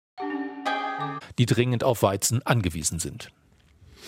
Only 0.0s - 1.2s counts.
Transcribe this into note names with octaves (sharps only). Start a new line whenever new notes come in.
D4 G4 F#5
C#4
G4 G#4 G5
D3 C#4 D6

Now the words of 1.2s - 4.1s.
die dringend auf Weizen angewiesen sind.